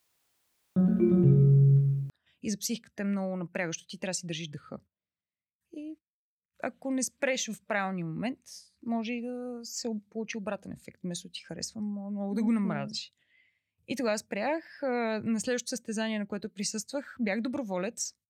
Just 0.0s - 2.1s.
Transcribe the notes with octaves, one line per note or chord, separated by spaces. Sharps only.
F#3
A3
F4
F#3
C#3